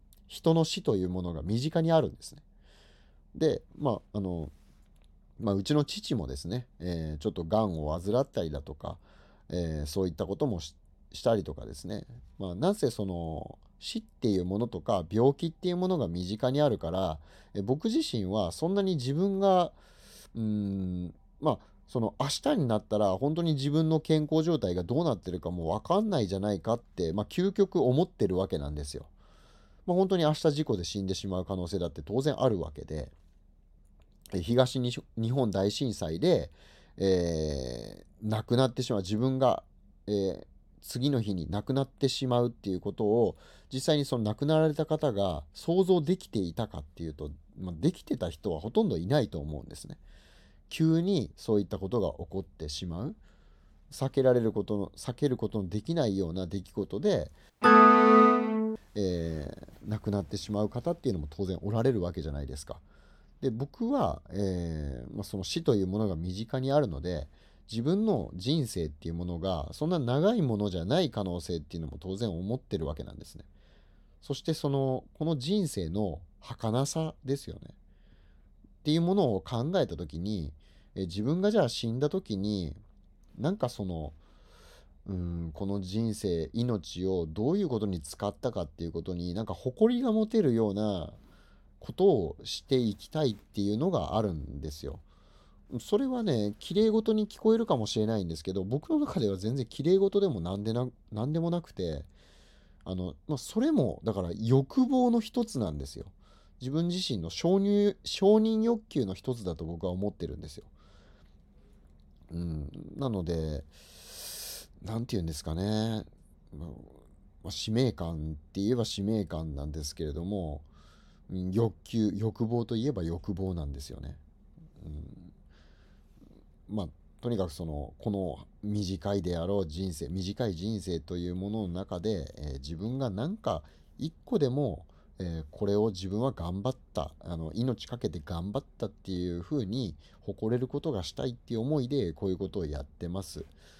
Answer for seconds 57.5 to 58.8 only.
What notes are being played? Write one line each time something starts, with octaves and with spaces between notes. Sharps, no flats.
A3 B3 A4 D#6 F#6 G#6